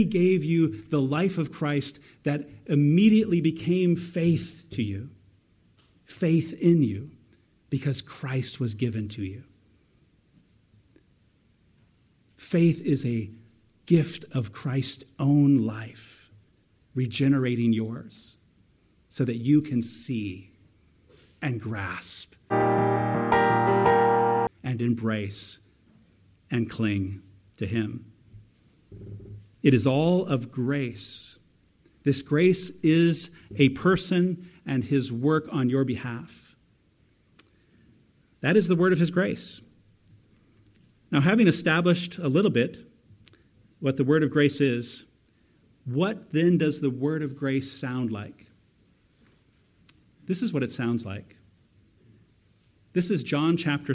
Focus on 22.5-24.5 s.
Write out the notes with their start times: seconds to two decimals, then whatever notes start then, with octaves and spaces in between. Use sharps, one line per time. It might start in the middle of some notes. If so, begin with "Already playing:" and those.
Already playing: A#2 G3 D#4 G4
22.60 G3
22.78 A#2
22.96 G3
23.14 A#2
23.32 G3 G4 A#4
23.50 A#2
23.67 G3
23.85 A#2 G4 A#4